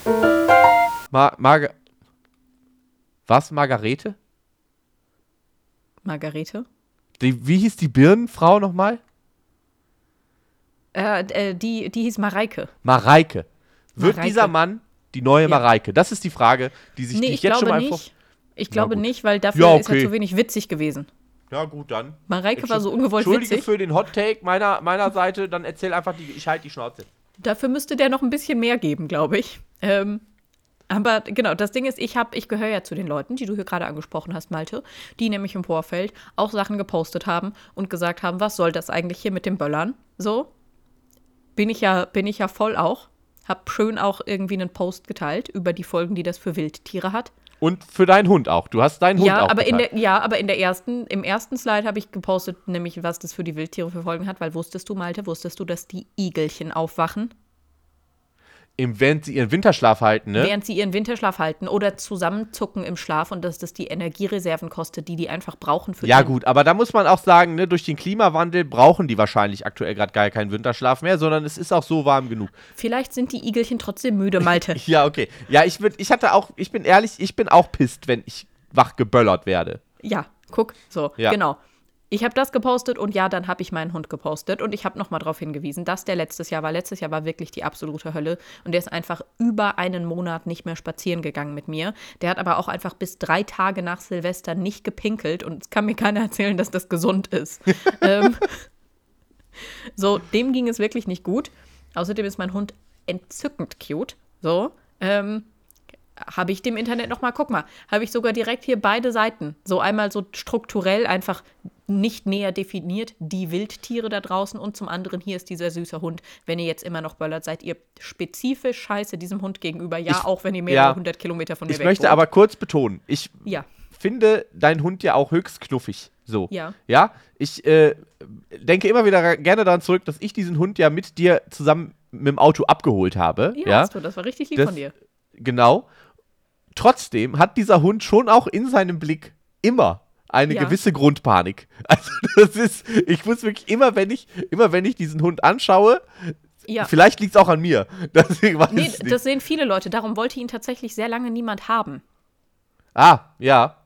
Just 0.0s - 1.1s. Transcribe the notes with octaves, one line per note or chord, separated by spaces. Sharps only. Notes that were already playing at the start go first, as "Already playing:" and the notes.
A3 A#4
E4 D5 F6
C5 F5 G5 F6
A#5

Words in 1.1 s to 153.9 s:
Mar Marga Was? Margarete? Margarete. Die, wie hieß die Birnenfrau nochmal? Äh, äh, die, die hieß Mareike. Mareike. Wird Mareike. dieser Mann die neue Ja. Mareike? Das ist die Frage, die sich Nee, die ich jetzt schon mal nicht. Ich glaube nicht, weil dafür Ja, ist er okay. zu wenig witzig gewesen. Ja, gut, dann. Mareike war so ungewollt Entschuldige witzig. für den Hot Take meiner, meiner Seite, dann erzähl einfach, die, ich halte die Schnauze. Dafür müsste der noch ein bisschen mehr geben, glaube ich. Ähm, aber genau, das Ding ist, ich habe, ich gehöre ja zu den Leuten, die du hier gerade angesprochen hast, Malte, die nämlich im Vorfeld auch Sachen gepostet haben und gesagt haben, was soll das eigentlich hier mit dem Böllern? So bin ich ja, bin ich ja voll auch. Hab schön auch irgendwie einen Post geteilt über die Folgen, die das für Wildtiere hat. Und für deinen Hund auch. Du hast deinen Hund ja, auch. aber in geteilt. der, ja, aber in der ersten, im ersten Slide habe ich gepostet, nämlich was das für die Wildtiere für Folgen hat, weil wusstest du, Malte, wusstest du, dass die Igelchen aufwachen, Im, während sie ihren Winterschlaf halten, ne? während sie ihren Winterschlaf halten oder zusammenzucken im Schlaf und dass das die Energiereserven kostet, die die einfach brauchen für Ja, gut, aber da muss man auch sagen, ne, durch den Klimawandel brauchen die wahrscheinlich aktuell gerade gar keinen Winterschlaf mehr, sondern es ist auch so warm genug. Vielleicht sind die Igelchen trotzdem müde, Malte. Ja, okay. Ja, ich würd, ich hatte auch, ich bin ehrlich, ich bin auch pisst, wenn ich wach geböllert werde. Ja, guck, so, Ja. genau. Ich habe das gepostet und ja, dann habe ich meinen Hund gepostet und ich habe nochmal darauf hingewiesen, dass der letztes Jahr war. Letztes Jahr war wirklich die absolute Hölle und der ist einfach über einen Monat nicht mehr spazieren gegangen mit mir. Der hat aber auch einfach bis drei Tage nach Silvester nicht gepinkelt und es kann mir keiner erzählen, dass das gesund ist. ähm, so, dem ging es wirklich nicht gut. Außerdem ist mein Hund entzückend cute. So, ähm, habe ich dem Internet noch mal, guck mal, habe ich sogar direkt hier beide Seiten. So einmal so strukturell einfach nicht näher definiert, die Wildtiere da draußen und zum anderen hier ist dieser süße Hund. Wenn ihr jetzt immer noch böllert, seid ihr spezifisch scheiße diesem Hund gegenüber. Ja, Ich- auch wenn ihr mehrere ja. hundert Kilometer von mir Ich weg möchte wohnt. aber kurz betonen, ich Ja, finde deinen Hund ja auch höchst knuffig. So. Ja. Ja. Ich äh, denke immer wieder gerne daran zurück, dass ich diesen Hund ja mit dir zusammen mit dem Auto abgeholt habe. ja, Ja. du, das war richtig lieb Das- von dir. Genau. Trotzdem hat dieser Hund schon auch in seinem Blick immer eine Ja. gewisse Grundpanik. Also das ist, ich muss wirklich immer, wenn ich, immer wenn ich diesen Hund anschaue, Ja. vielleicht liegt es auch an mir. Weiß Nee, das sehen viele Leute. Darum wollte ihn tatsächlich sehr lange niemand haben. ah, ja.